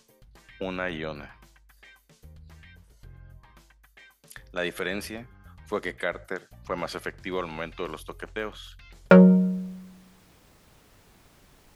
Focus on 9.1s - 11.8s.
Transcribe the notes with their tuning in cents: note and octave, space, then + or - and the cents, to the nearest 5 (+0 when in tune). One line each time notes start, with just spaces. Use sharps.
F#3 +0 A#4 +0 D#5 +0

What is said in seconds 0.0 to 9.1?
una y una. La diferencia fue que Carter fue más efectivo al momento de los toqueteos